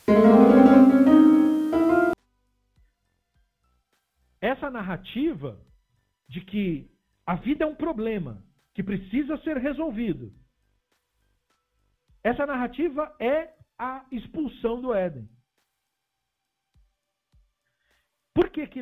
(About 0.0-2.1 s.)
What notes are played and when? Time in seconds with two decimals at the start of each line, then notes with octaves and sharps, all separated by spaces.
0.08 G#3
0.16 A3
0.24 A#3
0.32 C4
0.40 B3
0.49 C#4
0.56 C4
0.66 C#4
0.73 C4
0.89 C#4
1.06 D#4
1.73 E4
1.89 F4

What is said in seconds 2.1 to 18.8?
Essa narrativa de que a vida é um problema que precisa ser resolvido. Essa narrativa é a expulsão do Éden. Por que, que